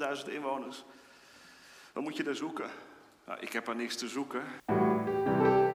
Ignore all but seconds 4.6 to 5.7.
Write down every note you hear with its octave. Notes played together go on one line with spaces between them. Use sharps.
A2 E3 G3 F#4
G4
C3 E3 G3 G4
A4
G4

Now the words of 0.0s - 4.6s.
600.000 inwoners. Wat moet je daar zoeken? Nou, ik heb er niks te zoeken,